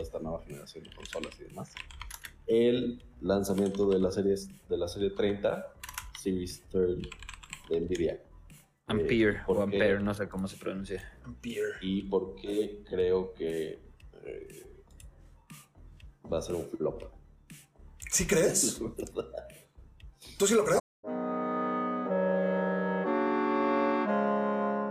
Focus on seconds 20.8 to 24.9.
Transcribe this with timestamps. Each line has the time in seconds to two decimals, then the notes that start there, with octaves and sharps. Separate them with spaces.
21.04 G#2 D#3 F#3 B3
22.05 G2 D#3 F#3
23.05 C#3 F#3 A#3 D4 F#4
24.05 C#3 F3 G#3